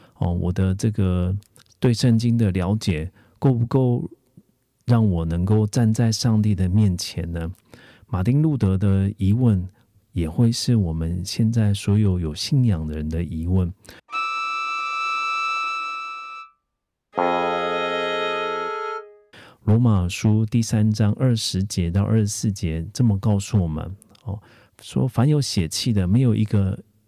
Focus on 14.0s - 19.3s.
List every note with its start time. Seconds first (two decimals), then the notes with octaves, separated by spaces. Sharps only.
14.11 D6 E6
17.18 F2 G#4 A4 D#5 F6